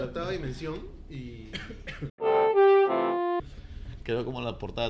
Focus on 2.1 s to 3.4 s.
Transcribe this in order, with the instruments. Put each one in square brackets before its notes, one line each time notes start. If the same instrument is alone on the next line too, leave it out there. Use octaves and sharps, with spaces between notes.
[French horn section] D2 C3 G3 C4 A4
G4
C3 E3 A3 C4 F4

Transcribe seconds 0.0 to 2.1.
la octava dimensión y